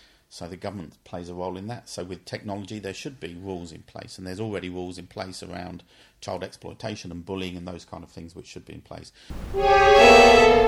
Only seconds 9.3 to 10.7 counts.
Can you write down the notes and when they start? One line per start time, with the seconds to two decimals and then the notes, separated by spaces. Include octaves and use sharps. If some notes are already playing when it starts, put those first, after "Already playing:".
9.55 G4 G#4 C#5 G#5
9.97 A#3 B3 A4 E5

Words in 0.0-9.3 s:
So the government plays a role in that. So with technology, there should be rules in place, and there's already rules in place around child exploitation and bullying and those kind of things, which should be in place.